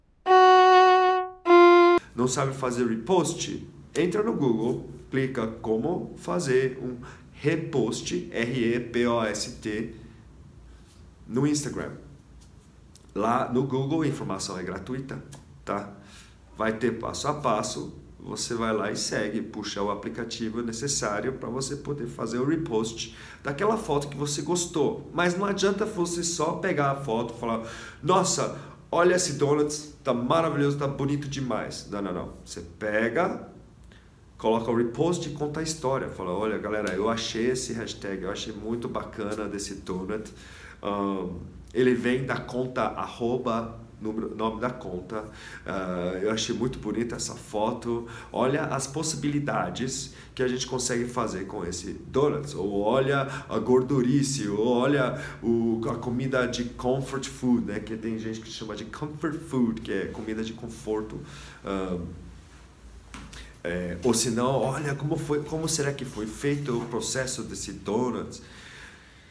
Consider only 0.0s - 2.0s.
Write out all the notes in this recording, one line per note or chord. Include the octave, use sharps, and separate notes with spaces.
F#4
F4